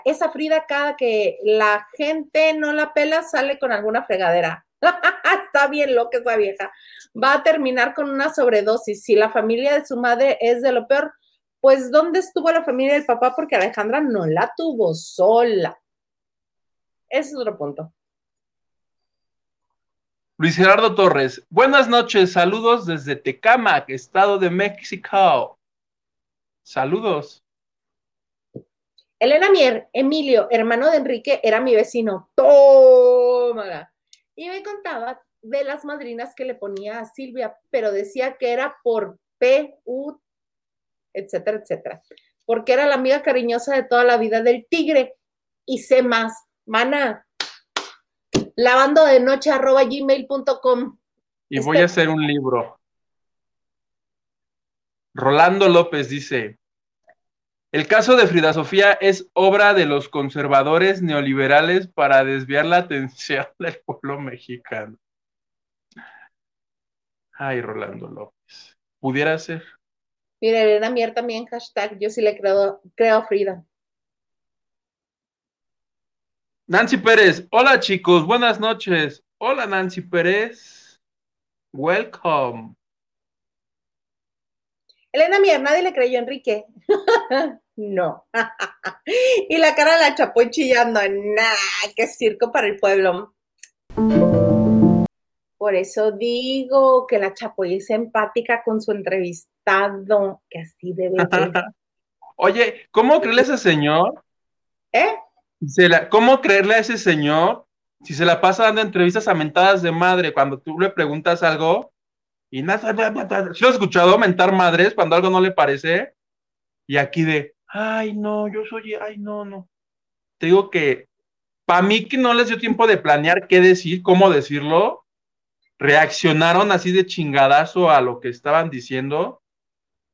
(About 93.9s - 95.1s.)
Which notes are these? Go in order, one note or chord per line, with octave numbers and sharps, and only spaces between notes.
A3
F3 D5
C5
A2 B4 D5
A2
A3
F3